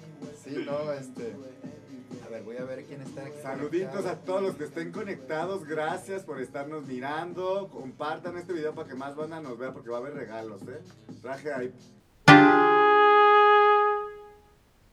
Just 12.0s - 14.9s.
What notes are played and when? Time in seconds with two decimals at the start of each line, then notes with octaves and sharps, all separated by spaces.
12.28 D4 F4 G4 G#4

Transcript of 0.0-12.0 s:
Sí, no, este. A ver, voy a ver quién está aquí. Saluditos a todos los que estén conectados. Gracias por estarnos mirando. Compartan este video para que más banda nos vea porque va a haber regalos, ¿eh? Traje ahí.